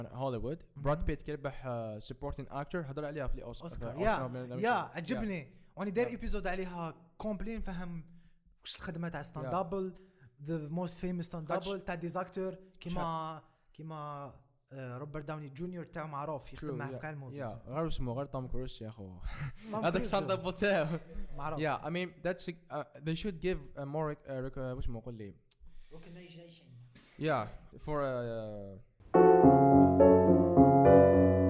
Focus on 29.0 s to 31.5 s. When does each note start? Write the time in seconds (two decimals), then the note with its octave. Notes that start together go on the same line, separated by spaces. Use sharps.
29.14 F3 F#4 A4
29.43 C#3
29.72 F#2
30.00 F#2 A4 C#5
30.28 F3
30.57 C#3
30.85 F#2 B4 D5
31.13 F#2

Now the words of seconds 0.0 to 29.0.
Hollywood براد بيت كي ربح supporting actor هدر عليها في الأوسكار. yeah yeah عجبني. واني داير Yeah. épisode عليها complet نفهم واش الخدمه تاع stunt. double the most famous stunt double تاع des acteurs كيما كيما آه، روبرت داوني جونيور تاعو معروف يخدم معاه في كاع ال movies yeah غير اسمه غير توم كروز يا أخو. توم هذاك stunt double تاعو. معروف I mean that's uh, they should give a more uh, uh, وش اسمه قول لي. Yeah for uh,